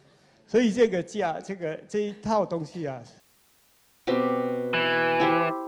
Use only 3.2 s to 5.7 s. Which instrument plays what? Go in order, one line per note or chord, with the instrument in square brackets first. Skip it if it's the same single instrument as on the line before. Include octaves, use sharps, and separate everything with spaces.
[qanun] B2 C4 G4
[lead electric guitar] E3
[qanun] E4 G4 C5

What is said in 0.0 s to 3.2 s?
所以这个价，这个这一套东西啊，